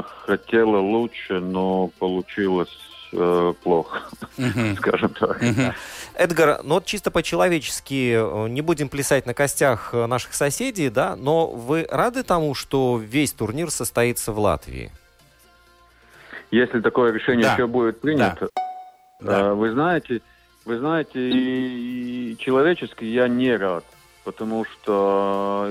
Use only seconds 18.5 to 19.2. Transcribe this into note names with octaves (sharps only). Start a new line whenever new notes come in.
F#5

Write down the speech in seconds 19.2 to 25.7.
да, да. вы знаете, вы знаете, и, и человечески я не рад, потому что